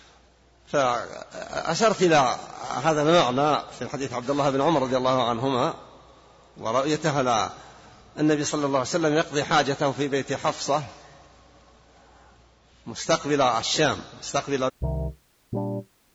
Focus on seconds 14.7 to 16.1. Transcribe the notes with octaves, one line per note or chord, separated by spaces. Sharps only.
C2 C3 D#3
A#2 G3 D4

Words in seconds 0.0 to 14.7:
فأشرت إلى هذا المعنى في حديث عبد الله بن عمر رضي الله عنهما ورؤيته لا النبي صلى الله عليه وسلم يقضي حاجته في بيت حفصة مستقبل الشام مستقبل